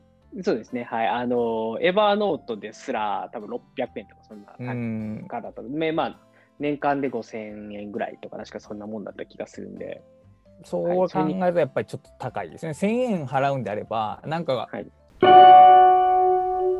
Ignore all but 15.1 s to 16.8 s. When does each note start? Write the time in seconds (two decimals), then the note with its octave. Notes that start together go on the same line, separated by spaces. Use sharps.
15.23 F#4 D5 F#5